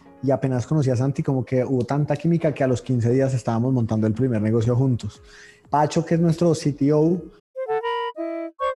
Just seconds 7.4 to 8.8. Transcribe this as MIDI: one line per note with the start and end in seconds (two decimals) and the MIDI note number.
7.55 7.67 72
7.67 7.80 69
7.67 7.80 78
7.83 8.08 70
7.83 8.08 83
8.17 8.46 64
8.17 8.46 75
8.60 8.68 72
8.60 8.68 74
8.60 8.68 85
8.60 8.68 91